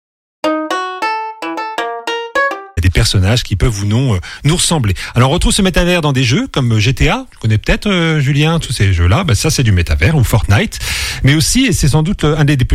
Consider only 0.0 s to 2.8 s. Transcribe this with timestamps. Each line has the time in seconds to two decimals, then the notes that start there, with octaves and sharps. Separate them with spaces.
0.44 D#4
0.70 F#4
1.02 A4
1.42 E3
1.57 A4
1.78 A#3
2.07 A#4
2.35 C#5
2.51 G4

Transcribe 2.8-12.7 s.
a des personnages qui peuvent ou non euh, nous ressembler. Alors, on retrouve ce métavers dans des jeux comme GTA. Tu connais peut-être euh, Julien tous ces jeux-là. Ben, ça, c'est du métavers ou Fortnite. Mais aussi, et c'est sans doute un des,